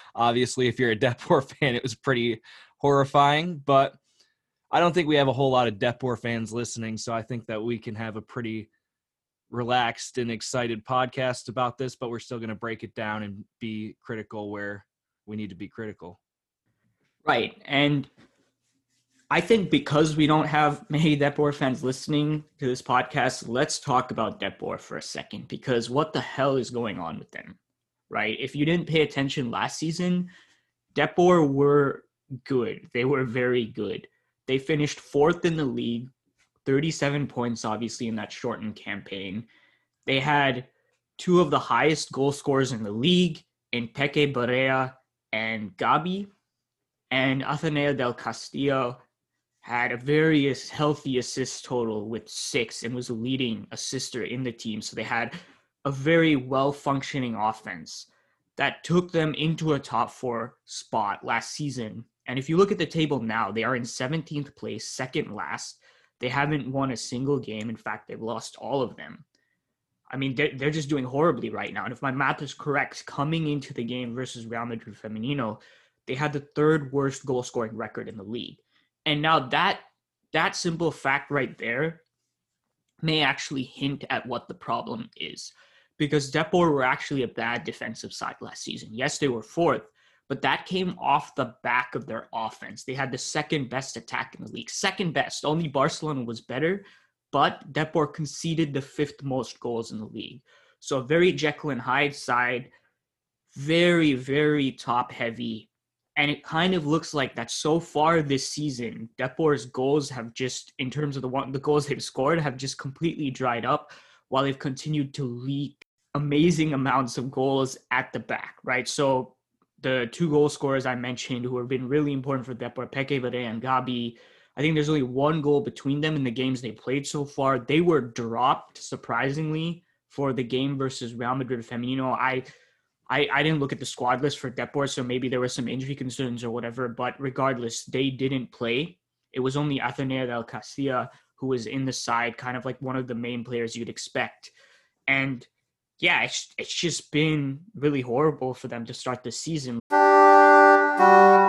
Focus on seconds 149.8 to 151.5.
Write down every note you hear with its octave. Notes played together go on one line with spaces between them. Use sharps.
D4 G4
G3 F#4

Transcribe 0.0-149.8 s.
Obviously, if you're a Depor fan, it was pretty horrifying, but I don't think we have a whole lot of Depor fans listening. So I think that we can have a pretty relaxed and excited podcast about this, but we're still going to break it down and be critical where we need to be critical. Right. And I think because we don't have many Depor fans listening to this podcast, let's talk about Depor for a second because what the hell is going on with them? Right? If you didn't pay attention last season, Depor were good. They were very good. They finished fourth in the league, 37 points, obviously, in that shortened campaign. They had two of the highest goal scorers in the league in Peque Barea and Gabi. And Athenea del Castillo had a very healthy assist total with six and was a leading assister in the team. So they had a very well functioning offense that took them into a top four spot last season. And if you look at the table now, they are in 17th place, second last. They haven't won a single game. In fact, they've lost all of them. I mean, they're, they're just doing horribly right now. And if my math is correct, coming into the game versus Real Madrid Femenino, they had the third worst goal scoring record in the league. And now that that simple fact right there may actually hint at what the problem is. Because Depor were actually a bad defensive side last season. Yes, they were fourth, but that came off the back of their offense. They had the second best attack in the league. Second best. Only Barcelona was better, but Depor conceded the fifth most goals in the league. So a very Jekyll and Hyde side, very, very top heavy and it kind of looks like that so far this season, Depor's goals have just, in terms of the one the goals they've scored, have just completely dried up, while they've continued to leak amazing amounts of goals at the back. Right, so the two goal scorers I mentioned, who have been really important for Depor, Peque Barea and Gabi. I think there's only one goal between them in the games they played so far. They were dropped surprisingly for the game versus Real Madrid Femenino. I I, I didn't look at the squad list for Depor, so maybe there were some injury concerns or whatever. But regardless, they didn't play. It was only Athenea del Castillo who was in the side, kind of like one of the main players you'd expect. And yeah, it's, it's just been really horrible for them to start the season.